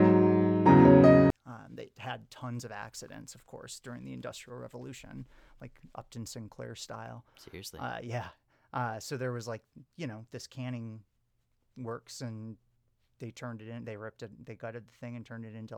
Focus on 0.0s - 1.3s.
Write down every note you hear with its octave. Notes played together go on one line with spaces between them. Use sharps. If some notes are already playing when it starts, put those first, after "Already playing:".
Already playing: G#2 F#3
E2 C#3 F#3 A#5
C#5
D#5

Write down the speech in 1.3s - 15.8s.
Um, they had tons of accidents, of course, during the Industrial Revolution, like Upton Sinclair style. Seriously. Uh, yeah. Uh, so there was like, you know, this canning works and they turned it in, they ripped it, they gutted the thing and turned it into